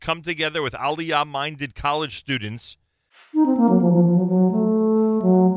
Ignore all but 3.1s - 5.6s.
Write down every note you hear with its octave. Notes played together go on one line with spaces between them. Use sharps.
D#4
C4
A#3
F#3
F3
F3
F3
F#3
F#3
A3
F#3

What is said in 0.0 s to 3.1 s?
Come together with Aliyah minded college students